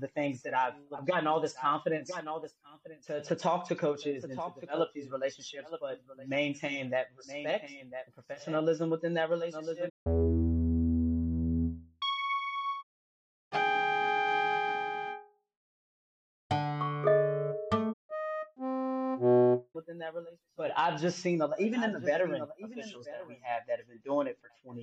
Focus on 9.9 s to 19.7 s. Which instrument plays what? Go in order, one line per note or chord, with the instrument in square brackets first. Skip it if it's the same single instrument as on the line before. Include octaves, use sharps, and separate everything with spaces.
[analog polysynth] E2
C#6
[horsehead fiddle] G#4 G5
[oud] D3 [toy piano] F#5 A5
[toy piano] C#6
G#4 A4 D#5
[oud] A3 [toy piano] D6
[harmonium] D#5
C4
B2